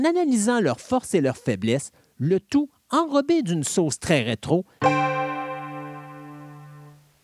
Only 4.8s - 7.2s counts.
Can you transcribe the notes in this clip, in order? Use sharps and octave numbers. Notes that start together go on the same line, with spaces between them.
D3 C5 G5